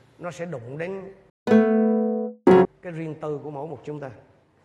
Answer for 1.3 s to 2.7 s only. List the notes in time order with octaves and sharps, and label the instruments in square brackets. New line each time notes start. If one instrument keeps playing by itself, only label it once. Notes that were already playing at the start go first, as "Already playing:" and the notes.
[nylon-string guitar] A3 B3
[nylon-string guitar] F2 C#3 [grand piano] F#3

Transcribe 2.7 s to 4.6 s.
cái riêng tư của mỗi một chúng ta.